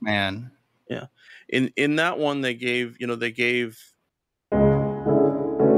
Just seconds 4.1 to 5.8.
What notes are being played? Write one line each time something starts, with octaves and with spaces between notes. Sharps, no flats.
C#2 C#3 G#3
D3 G#3 C#4 E4 G#4
D3 A3 C#4 F#4 B4